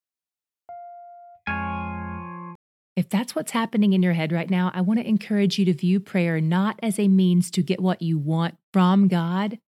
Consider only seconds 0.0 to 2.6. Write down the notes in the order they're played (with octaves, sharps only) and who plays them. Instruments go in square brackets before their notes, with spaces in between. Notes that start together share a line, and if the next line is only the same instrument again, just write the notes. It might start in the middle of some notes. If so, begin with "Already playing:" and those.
[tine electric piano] F5
[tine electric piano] F2 G#3 F6 [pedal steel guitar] F3 C#5 G#5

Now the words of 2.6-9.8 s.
If that's what's happening in your head right now, I want to encourage you to view prayer not as a means to get what you want from God,